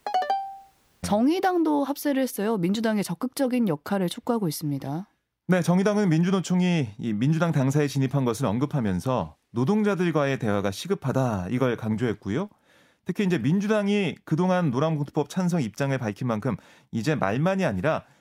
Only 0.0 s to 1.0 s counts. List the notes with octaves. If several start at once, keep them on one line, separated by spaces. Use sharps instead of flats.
G#5
F#5
D5
G5